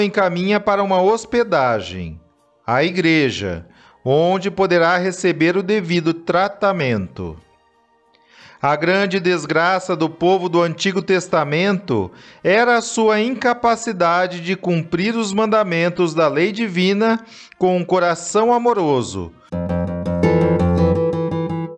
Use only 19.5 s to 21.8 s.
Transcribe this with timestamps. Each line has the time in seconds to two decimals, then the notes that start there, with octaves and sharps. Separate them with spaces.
19.52 F2
19.69 F2
19.87 F2
20.06 F2
20.23 E3 F4 A4
20.41 F2
20.59 F2
20.77 E3
20.95 E3
21.13 E3
21.31 E3
21.49 E3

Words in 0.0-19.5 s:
encaminha para uma hospedagem, a igreja, onde poderá receber o devido tratamento. A grande desgraça do povo do Antigo Testamento era a sua incapacidade de cumprir os mandamentos da lei divina com um coração amoroso,